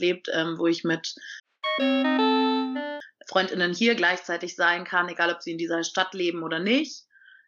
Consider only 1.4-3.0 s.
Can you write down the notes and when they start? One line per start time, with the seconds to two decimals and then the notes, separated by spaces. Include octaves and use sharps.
1.64 D#5 C#6
1.80 C4 C#5
2.04 D#4
2.18 A4
2.76 D4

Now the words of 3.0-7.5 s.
Freundinnen hier gleichzeitig sein kann, egal ob sie in dieser Stadt leben oder nicht.